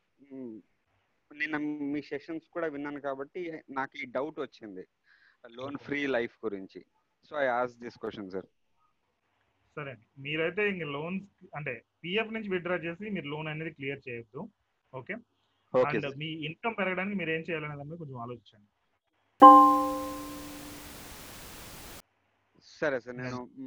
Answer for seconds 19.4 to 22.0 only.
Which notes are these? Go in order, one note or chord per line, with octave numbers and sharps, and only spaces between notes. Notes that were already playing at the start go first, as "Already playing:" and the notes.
D4 C5 C6